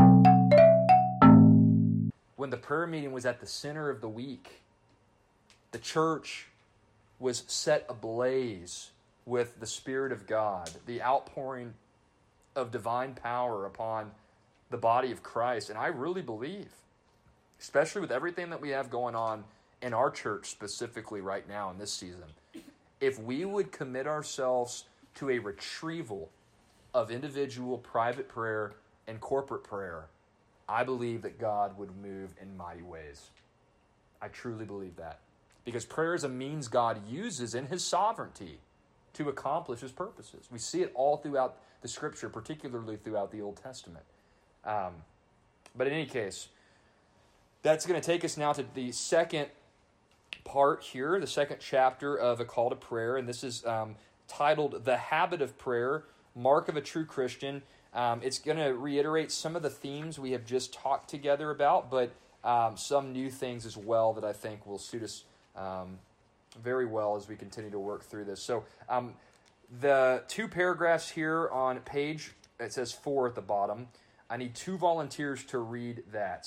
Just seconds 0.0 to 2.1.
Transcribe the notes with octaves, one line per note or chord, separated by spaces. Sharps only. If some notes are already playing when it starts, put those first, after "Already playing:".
Already playing: B2 F#3 C4 G5
F#5
D5
E5
F#5
A2 E3 A3 C4